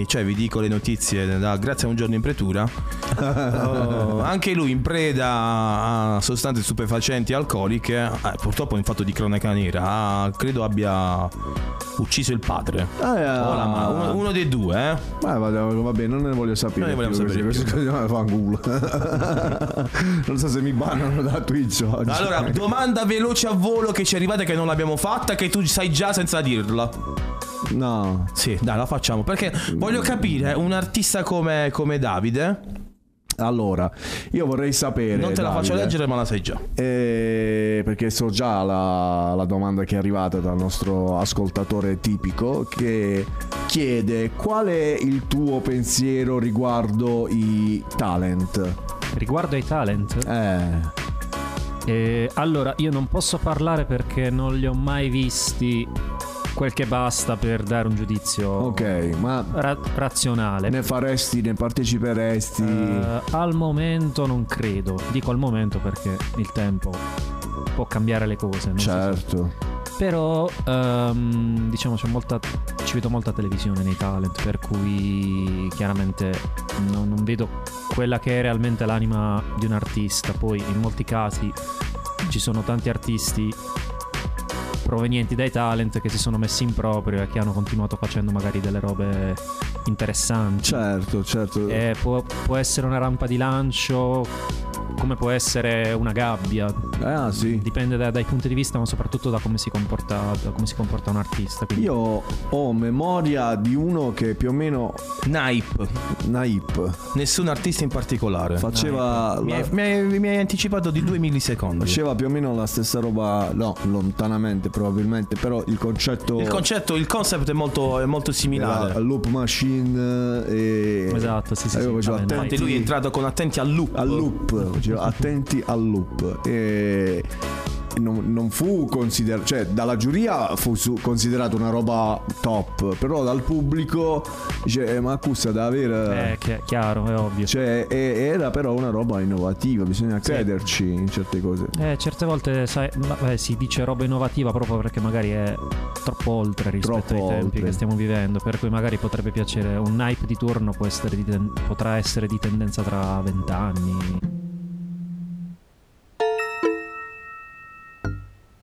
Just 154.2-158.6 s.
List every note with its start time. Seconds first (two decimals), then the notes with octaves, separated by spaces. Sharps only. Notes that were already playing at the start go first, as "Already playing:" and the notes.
154.22 E3 F3
156.20 A4 F5 A#5
156.38 E6 A#6 E7
156.63 E4 A4
158.05 G#1 G2 F6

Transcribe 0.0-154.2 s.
Cioè vi dico le notizie da Grazie a un giorno in pretura Oh, anche lui in preda a sostanze stupefacenti alcoliche, eh, purtroppo in fatto di cronaca nera, ah, credo abbia ucciso il padre. Eh, O la ma- uno, uno dei due, eh. Ma vabbè, non ne voglio sapere. Non ne vogliamo più, sapere fanculo. non so se mi bannano da Twitch oggi. Allora, domanda veloce a volo che ci è arrivata che non l'abbiamo fatta, che tu sai già senza dirla. No. Sì, dai, la facciamo. Perché voglio capire, un artista come, come Davide, Allora, io vorrei sapere. non te la faccio Davide, leggere, ma la sai già. eh, perché so già la, la domanda che è arrivata dal nostro ascoltatore tipico che chiede qual è il tuo pensiero riguardo i talent. Riguardo ai talent? Eh. Eh, allora, io non posso parlare perché non li ho mai visti quel che basta per dare un giudizio Ok, ma ra- razionale. ne faresti, ne parteciperesti? Eh, al momento non credo. Dico al momento perché il tempo può cambiare le cose. certo. Però ehm, diciamo c'è molta ci vedo molta televisione nei talent, per cui chiaramente non, non vedo quella che è realmente l'anima di un artista. Poi in molti casi ci sono tanti artisti provenienti dai talent che si sono messi in proprio e che hanno continuato facendo magari delle robe interessanti. Certo, certo. Eh, può, può essere una rampa di lancio, come può essere una gabbia. Ah, sì. Dipende da- dai punti di vista, ma soprattutto da come si comporta, da come si comporta un artista. quindi- Io ho memoria di uno che più o meno Naip, Naip nessun artista in particolare. faceva Mi la- hai, mi hai- mi hai anticipato di due millisecondi. faceva più o meno la stessa roba, no, lontanamente probabilmente, però il concetto Il concetto, il concept è molto, è molto era similare. loop machine e Esatto, sì, sì, Eh, sì, attenti lui è entrato con attenti al loop. al loop, faceva attenti al loop. E non, non fu considerato, cioè dalla giuria fu su- considerato una roba top, però dal pubblico dice "Eh, ma accusa da avere Eh, chi- chiaro, è ovvio. Cioè, e- era però una roba innovativa, bisogna Sì. crederci in certe cose. Eh, certe volte sai, vabbè, si dice roba innovativa proprio perché magari è troppo oltre rispetto Troppo ai tempi oltre. che stiamo vivendo. Per cui magari potrebbe piacere un hype di turno, può essere di ten- potrà essere di tendenza tra vent'anni,